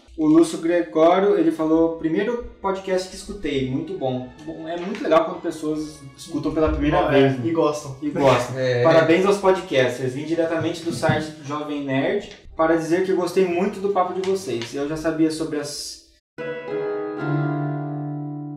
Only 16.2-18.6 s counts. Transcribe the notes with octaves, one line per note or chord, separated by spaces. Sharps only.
B4 C#5 E5
D#3 G#4
D3 E4 F4 G4